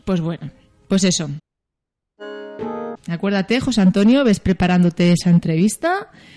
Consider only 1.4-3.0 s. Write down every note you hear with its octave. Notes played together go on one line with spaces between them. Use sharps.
G#3 C#4 D#4
B2 D#3 A#3 G#4 A4